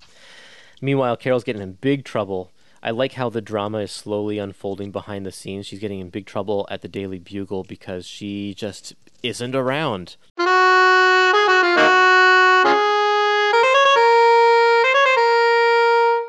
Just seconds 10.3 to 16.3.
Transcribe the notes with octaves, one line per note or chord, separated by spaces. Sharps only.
F4
F#4
G#4
F#4
F4
A#3 D#4 F#4
C#4 F4 G#4
A#4
C5
C#5
C#5
A#4
C5
C#5
C5
A#4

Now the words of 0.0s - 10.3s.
Meanwhile, Carol's getting in big trouble. I like how the drama is slowly unfolding behind the scenes. She's getting in big trouble at the Daily Bugle because she just isn't around.